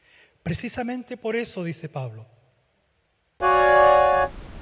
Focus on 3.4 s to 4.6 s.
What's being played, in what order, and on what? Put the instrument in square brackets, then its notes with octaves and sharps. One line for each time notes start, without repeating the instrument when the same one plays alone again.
[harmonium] F#4 C#5 D5 F5 F#5 G#5